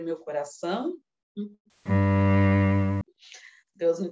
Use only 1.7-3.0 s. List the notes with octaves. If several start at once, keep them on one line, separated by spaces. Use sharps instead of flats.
G2